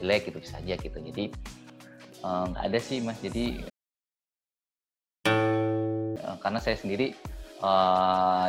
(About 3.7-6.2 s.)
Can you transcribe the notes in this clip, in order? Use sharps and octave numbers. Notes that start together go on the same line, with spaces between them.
A2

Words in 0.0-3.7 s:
jelek gitu bisa aja gitu. Jadi eh, nggak uh, ada sih mas. Jadi